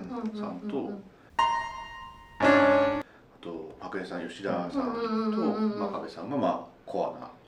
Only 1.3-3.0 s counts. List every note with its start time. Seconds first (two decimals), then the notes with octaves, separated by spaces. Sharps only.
1.39 A#5 C6
2.40 G#2 C#4 D4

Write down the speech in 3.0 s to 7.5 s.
あとパクエさん吉田さんとうんうんうんうんうん真壁さんがまあコア